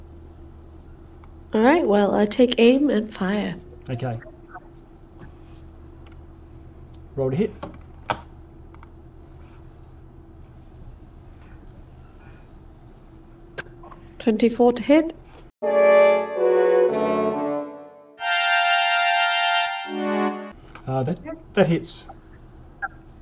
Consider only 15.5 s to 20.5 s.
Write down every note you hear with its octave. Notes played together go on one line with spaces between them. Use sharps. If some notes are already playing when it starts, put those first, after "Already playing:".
F#2 A3 G#4 D5
F#3 F4 F#4 G#4 B4
F#2 D3 A3
D3
F5 G5 A5 A#5 F6 G6
G#3 D4 F#4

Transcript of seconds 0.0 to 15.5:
All right. Well, I take aim and fire. Okay. Roll to hit. Twenty-four to hit